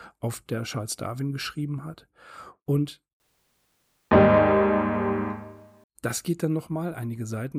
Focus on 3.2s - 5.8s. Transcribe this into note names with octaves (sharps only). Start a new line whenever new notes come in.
D#2 G#2 G3